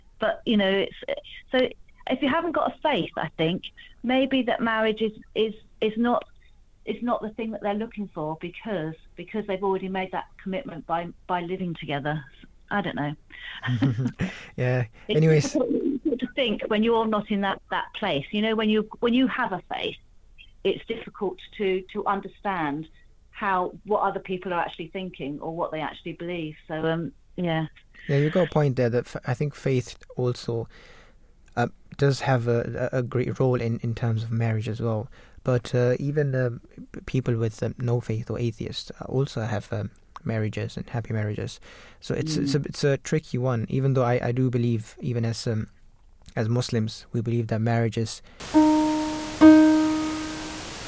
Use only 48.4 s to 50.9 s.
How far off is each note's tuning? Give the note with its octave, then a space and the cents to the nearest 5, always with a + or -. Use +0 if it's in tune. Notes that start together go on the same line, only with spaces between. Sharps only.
D#4 -20
D#4 +0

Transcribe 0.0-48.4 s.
but you know, it's so if you haven't got a faith, I think maybe that marriage is is is not is not the thing that they're looking for because because they've already made that commitment by by living together. I don't know. Yeah. Anyways, think when you're not in that, that place. You know, when you when you have a faith, it's difficult to to understand how what other people are actually thinking or what they actually believe. So um, yeah. Yeah, you got a point there that I think faith also uh, does have a, a great role in, in terms of marriage as well. But uh, even p- people with um, no faith or atheists uh, also have um, marriages and happy marriages. So it's it's a it's a tricky one. Even though I, I do believe, even as um, as Muslims, we believe that marriage is